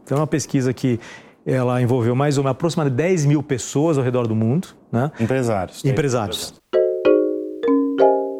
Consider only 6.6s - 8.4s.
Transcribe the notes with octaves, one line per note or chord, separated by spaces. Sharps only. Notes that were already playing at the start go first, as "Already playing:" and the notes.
F#4 A4 C5 D#5
D#4 F#4 G#4 C5 D5
C#4 A#4
G4 A#4 C5 D#5 E5 G#5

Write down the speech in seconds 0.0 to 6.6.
Então, é uma pesquisa que ela envolveu mais ou menos aproximadamente 10 mil pessoas ao redor do mundo. Né? Empresários. Empresários.